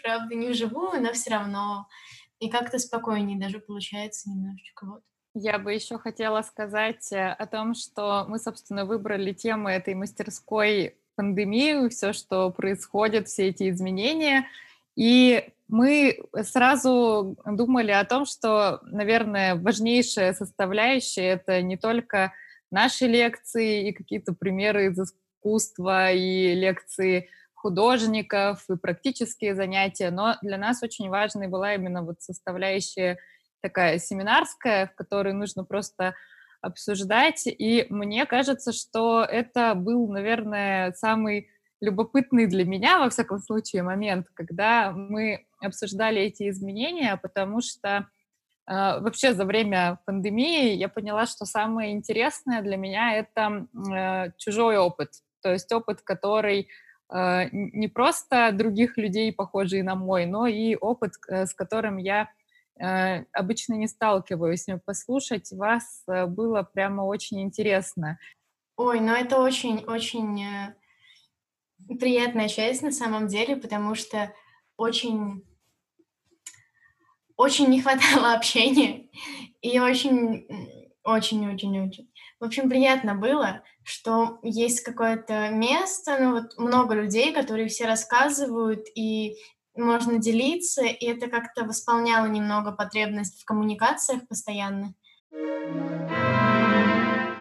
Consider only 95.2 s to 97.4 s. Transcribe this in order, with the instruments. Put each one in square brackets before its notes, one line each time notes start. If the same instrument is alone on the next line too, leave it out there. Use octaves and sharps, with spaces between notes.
[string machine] D#4 A#4 C#5
E3 C#4 D#4
[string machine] G2 B2 G#3 [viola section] A#3 E4 C5 [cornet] C4
[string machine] F4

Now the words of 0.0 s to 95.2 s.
правда, не вживую, но все равно, и как-то спокойнее даже получается немножечко, вот. Я бы еще хотела сказать э, о том, что мы, собственно, выбрали тему этой мастерской пандемию, все, что происходит, все эти изменения. И мы сразу думали о том, что, наверное, важнейшая составляющая— это не только наши лекции и какие-то примеры из искусства, и лекции художников, и практические занятия, но для нас очень важной была именно вот составляющая такая семинарская, в которой нужно просто обсуждать. И мне кажется, что это был, наверное, самый любопытный для меня, во всяком случае, момент, когда мы обсуждали эти изменения, потому что э, вообще за время пандемии я поняла, что самое интересное для меня это э, чужой опыт, то есть опыт, который не просто других людей, похожий на мой, но и опыт, э, с которым я Э, обычно не сталкиваюсь, послушать вас э, было прямо очень интересно. Ой, ну это очень-очень э, приятная часть на самом деле, потому что очень очень не хватало общения и очень очень-очень-очень. В общем, приятно было, что есть какое-то место, ну вот много людей, которые все рассказывают, и можно делиться, и это как-то восполняло немного потребность в коммуникациях постоянно,